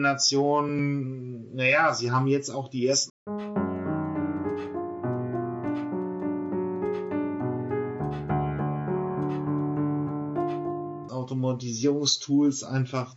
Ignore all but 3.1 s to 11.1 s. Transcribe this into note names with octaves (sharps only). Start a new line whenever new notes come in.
G#3
F#2
D#3
D4
G#4
F4
B2
F4
D4
F#3
D4
F#3
G#4
D4
B2
G#4
D2
D2
D2
F#3
D3
D3
D3
D3
F4
F4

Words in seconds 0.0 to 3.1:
Nationen, naja, sie haben jetzt auch die ersten